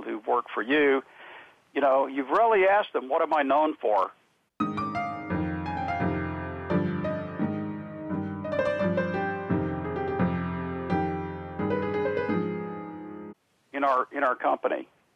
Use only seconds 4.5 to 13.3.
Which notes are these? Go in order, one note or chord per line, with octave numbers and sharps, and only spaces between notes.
G#2 D#3 D#6
D6
F5
F2 D#3
G#5
G5
F5
F2 C3 D#3
G2 D3 F3 D5
D#5
G#2 D#3
G2 D#3
D#5
D5
C5
D5
G2 F3 D5
C5
G4
F2 C3 D#3
G#4
G4
G4
F2 C3 F3
F2 D#3 G4
G2 D#3 G#4
B4
G#4
G#4
C5
B4
G#2 F3 G#4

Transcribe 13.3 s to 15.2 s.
in our in our company?